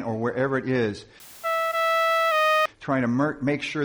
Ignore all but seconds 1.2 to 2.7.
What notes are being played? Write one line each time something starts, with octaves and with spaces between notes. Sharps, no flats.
E5
E5
D#5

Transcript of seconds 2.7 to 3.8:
trying to mer- make sure